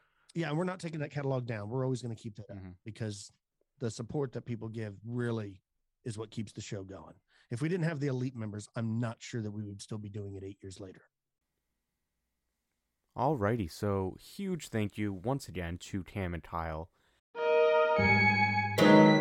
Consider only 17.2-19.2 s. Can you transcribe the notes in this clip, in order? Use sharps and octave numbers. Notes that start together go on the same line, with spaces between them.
A#4 D#5
G#2 G3 G#5 C#7
D#3 F#3 G#3 D#4 B4 B6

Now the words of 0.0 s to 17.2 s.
Yeah, and we're not taking that catalog down. We're always going to keep that up Mhm. because the support that people give really is what keeps the show going. If we didn't have the elite members, I'm not sure that we would still be doing it eight years later. Alrighty, so huge thank you once again to Cam and Kyle.